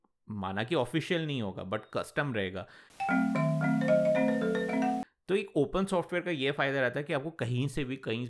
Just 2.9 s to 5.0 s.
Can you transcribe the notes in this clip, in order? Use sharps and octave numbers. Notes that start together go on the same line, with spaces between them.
G5
F#3 A3 C4
D#3 E5
F#3 A3 C4
C5
F#3 D#5
D#5
A3 C4 C5
B4
F#3 A4
B4
A3 C4 E5
F#5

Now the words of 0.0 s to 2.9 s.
माना कि ऑफिशियल नहीं होगा बट कस्टम रहेगा।